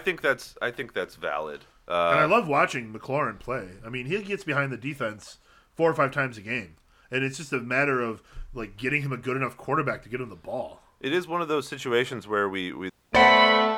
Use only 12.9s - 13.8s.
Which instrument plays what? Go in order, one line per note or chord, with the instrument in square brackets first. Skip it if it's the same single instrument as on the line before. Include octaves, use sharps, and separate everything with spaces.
[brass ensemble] A3 [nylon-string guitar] B3 C5 [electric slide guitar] D5 F#5 [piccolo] B5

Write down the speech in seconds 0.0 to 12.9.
think that's I think that's valid. Uh, And I love watching McLaurin play. I mean, he gets behind the defense four or five times a game, and it's just a matter of like getting him a good enough quarterback to get him the ball. It is one of those situations where we, we